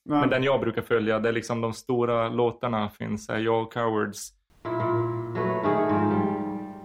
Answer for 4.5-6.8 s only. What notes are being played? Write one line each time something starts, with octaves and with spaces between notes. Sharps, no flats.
A#2 E4
A#2
F#3 A3 B4
D#3 A3 G#4
G#2 F3
G3